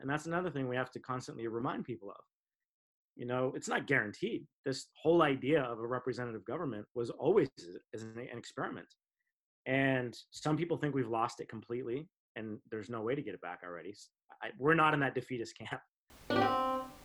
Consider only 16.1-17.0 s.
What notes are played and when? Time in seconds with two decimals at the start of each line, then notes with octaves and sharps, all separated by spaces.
16.30 D4
16.36 G4
16.41 C4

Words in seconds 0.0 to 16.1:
And that's another thing we have to constantly remind people of. You know, it's not guaranteed. This whole idea of a representative government was always as an experiment. And some people think we've lost it completely and there's no way to get it back already. I, we're not in that defeatist camp,